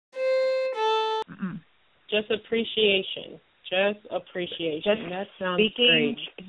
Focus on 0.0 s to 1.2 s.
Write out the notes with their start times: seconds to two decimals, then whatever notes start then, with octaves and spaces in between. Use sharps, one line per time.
0.17 C5
0.76 A4